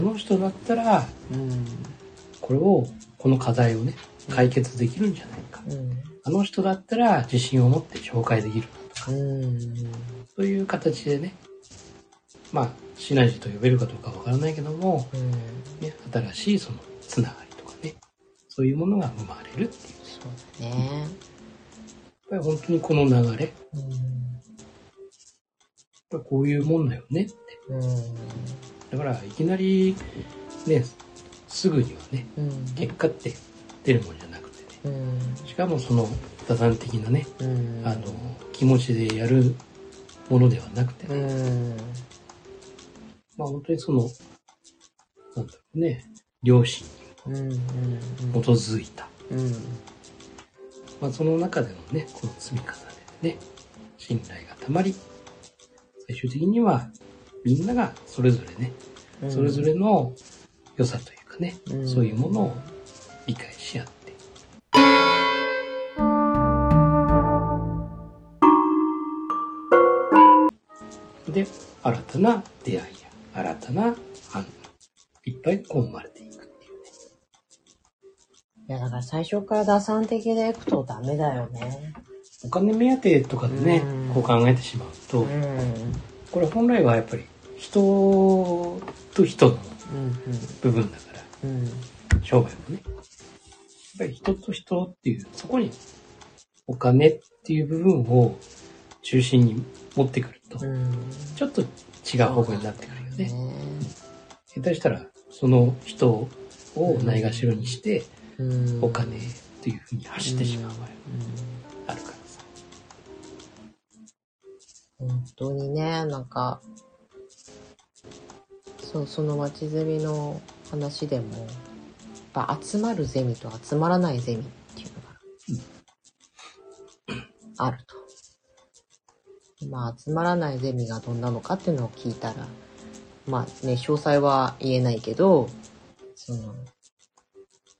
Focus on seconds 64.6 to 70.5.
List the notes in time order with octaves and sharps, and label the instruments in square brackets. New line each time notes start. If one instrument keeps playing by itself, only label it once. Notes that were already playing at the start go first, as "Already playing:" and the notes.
[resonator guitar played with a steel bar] C#4 A4 [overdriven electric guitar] C5 B5
[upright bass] A3 [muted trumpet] D4
[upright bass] C2
D#3 C#4
A1 D2
[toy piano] D4 D#4 F#4 A#5 C#6 D6
D6
F4 B4 C5 F#5 C#6
D#4 G4 C5 A5 B5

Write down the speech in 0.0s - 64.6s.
の人だったら、うん。これを、この課題をね、解決できるんじゃないか。うん。あの人だったら自信を持って紹介できるなとか、うん。そういう形でね、まあ、シナジーと呼べるかどうかわからないけども、うん。ね、新しいそのつながりとかね、そういうものが生まれるっていう。そうだね。やっぱり本当にこの流れ、やっぱりこういうもんだよねって。うん。だから、いきなり、ね、すぐにはね、うん。結果って出るもんじゃなくてね。うん。しかもその、打算的なね、うん。あの、気持ちでやるものではなくてうね、ん。まあ本当にその、なんだろうね、両親に基づいた。うんうん。まあ、その中でのね、この積み重ねでね、信頼がたまり、最終的にはみんながそれぞれね、うん。それぞれの良さというかね、うん。そういうものを理解し合っ